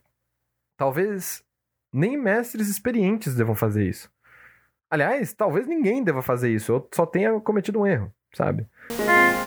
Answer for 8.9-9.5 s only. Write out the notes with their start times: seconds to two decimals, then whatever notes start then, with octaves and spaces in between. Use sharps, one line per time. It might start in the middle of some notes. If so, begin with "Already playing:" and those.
Already playing: A#3
8.99 G#3
9.08 F4
9.16 C4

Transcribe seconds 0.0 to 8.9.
Talvez nem mestres experientes devam fazer isso. Aliás, talvez ninguém deva fazer isso. Eu só tenha cometido um erro, sabe?